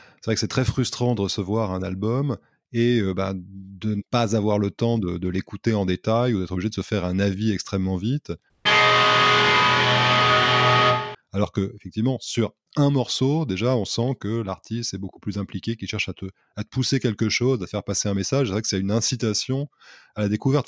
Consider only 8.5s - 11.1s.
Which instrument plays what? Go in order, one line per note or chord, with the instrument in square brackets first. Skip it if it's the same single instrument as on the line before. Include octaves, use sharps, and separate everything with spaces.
[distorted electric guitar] B2 G#3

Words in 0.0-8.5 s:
c'est vrai que c'est très frustrant de recevoir un album et euh, bah, de ne pas avoir le temps de, l'écouter en détail ou d'être obligé de se faire un avis extrêmement vite.